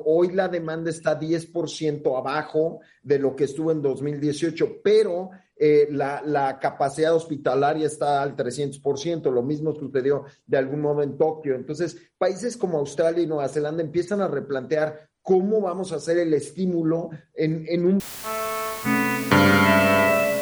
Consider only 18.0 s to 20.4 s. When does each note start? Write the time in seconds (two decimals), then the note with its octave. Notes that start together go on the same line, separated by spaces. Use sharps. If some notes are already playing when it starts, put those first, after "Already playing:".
18.25 A3
18.84 C3 A3 B3 C#4
19.31 G2 C#3 G#3 C5 F5
19.65 E5
20.08 D5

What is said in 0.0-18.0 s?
hoy la demanda está 10% abajo de lo que estuvo en 2018, pero eh, la, la, capacidad hospitalaria está al 300%, lo mismo sucedió de algún modo en Tokio. Entonces, países como Australia y Nueva Zelanda empiezan a replantear cómo vamos a hacer el estímulo en, en un